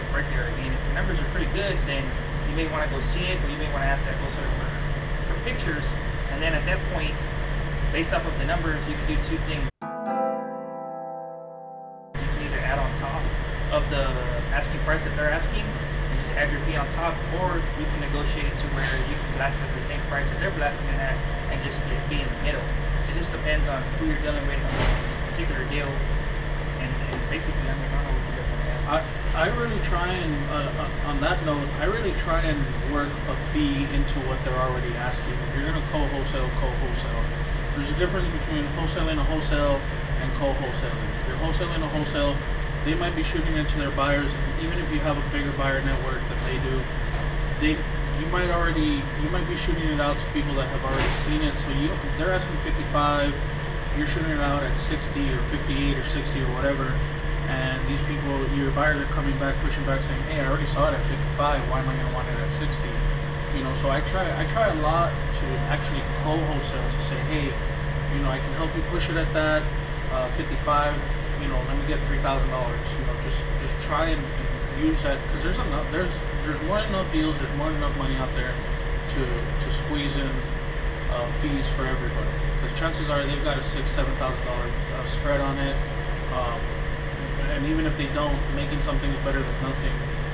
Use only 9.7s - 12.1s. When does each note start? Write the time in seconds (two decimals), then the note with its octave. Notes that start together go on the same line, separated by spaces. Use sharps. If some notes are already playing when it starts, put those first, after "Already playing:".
9.81 E3 A3 B3
10.06 G3 C4 E4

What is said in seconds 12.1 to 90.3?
You can either add on top of the asking price that they're asking, and just add your fee on top, or you can negotiate it to where you can blast it at the same price that they're blasting it at, and just split fee in the middle. It just depends on who you're dealing with on a particular deal, and, and basically, I mean, I don't know what you guys want to add. I, I really try and uh, uh, on that note, I really try and work a fee into what they're already asking. If you're gonna co-wholesale, co-wholesale. There's a difference between wholesaling a wholesale and co-wholesaling. If you're wholesaling a wholesale, they might be shooting it to their buyers, even if you have a bigger buyer network than they do, they you might already you might be shooting it out to people that have already seen it. So you they're asking 55, you're shooting it out at 60 or 58 or 60 or whatever, and these people, your buyers are coming back, pushing back, saying, "Hey, I already saw it at 55. Why am I going to want it at 60?" You know, so I try I try a lot to actually co-wholesale to say, "Hey, you know, I can help you push it at that uh, 55. You know, let me get three thousand dollars. You know, just just try and, use that because there's enough there's there's more than enough deals. There's more than enough money out there to to squeeze in uh, fees for everybody. Because chances are they've got a six seven thousand dollar uh, spread on it. Um, and even if they don't, making something is better than nothing.